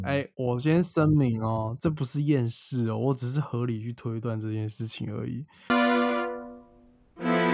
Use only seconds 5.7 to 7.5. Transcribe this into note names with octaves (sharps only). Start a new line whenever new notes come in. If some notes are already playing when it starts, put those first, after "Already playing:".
Already playing: B3 F4 B4 D5
F3 B3 E4 A4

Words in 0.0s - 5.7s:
哎，我先声明哦，这不是厌世哦，我只是合理去推断这件事情而已。